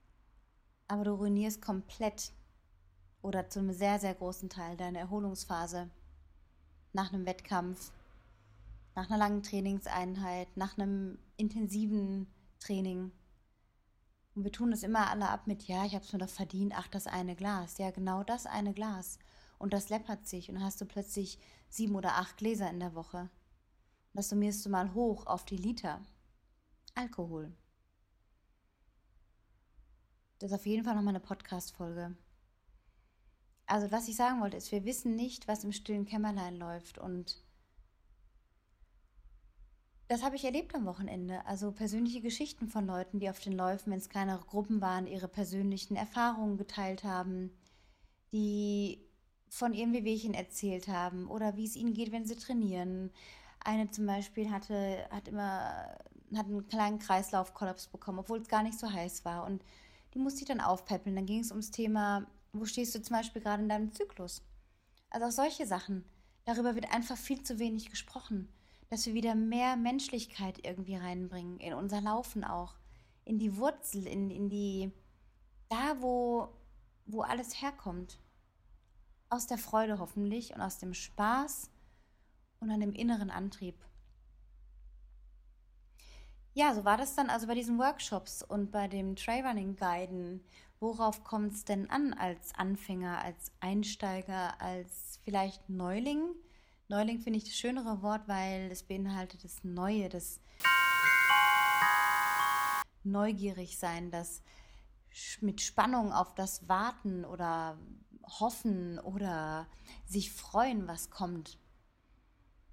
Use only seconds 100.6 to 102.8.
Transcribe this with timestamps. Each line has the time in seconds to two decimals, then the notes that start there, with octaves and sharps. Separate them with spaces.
100.64 C6 F6 G6 A#6 C#7 F7
101.03 F#6 G6 C7 C#7
101.29 G#5 C6 C#6 F#7
101.82 B5 D#6 G#6 A#6
102.39 C#6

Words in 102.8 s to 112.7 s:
Neugierigsein, das mit Spannung auf das Warten oder Hoffen oder sich freuen, was kommt.